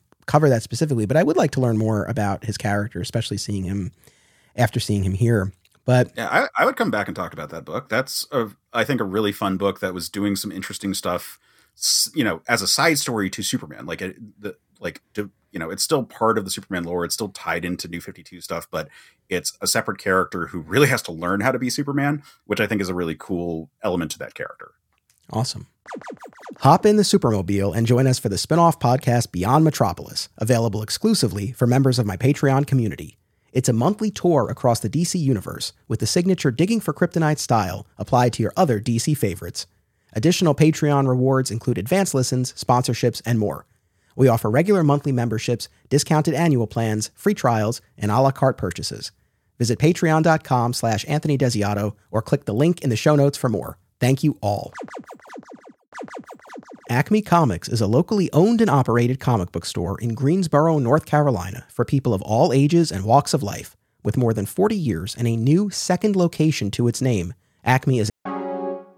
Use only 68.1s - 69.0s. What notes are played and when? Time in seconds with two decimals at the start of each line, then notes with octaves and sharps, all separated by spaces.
68.25 F#3 G3 C#4 G#4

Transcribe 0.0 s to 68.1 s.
covered that specifically, but I would like to learn more about his character, especially seeing him after seeing him here. But yeah, I, I would come back and talk about that book. That's a, I think a really fun book that was doing some interesting stuff. You know, as a side story to Superman, like it, the like to, you know, it's still part of the Superman lore. It's still tied into New Fifty Two stuff, but it's a separate character who really has to learn how to be Superman, which I think is a really cool element to that character. Awesome. Hop in the Supermobile and join us for the spin-off podcast Beyond Metropolis, available exclusively for members of my Patreon community. It's a monthly tour across the DC universe with the signature Digging for Kryptonite style applied to your other DC favorites. Additional Patreon rewards include advanced listens, sponsorships, and more. We offer regular monthly memberships, discounted annual plans, free trials, and a la carte purchases. Visit patreon.com slash Anthony Desiato or click the link in the show notes for more. Thank you all. Acme Comics is a locally owned and operated comic book store in Greensboro, North Carolina for people of all ages and walks of life. With more than 40 years and a new second location to its name, Acme is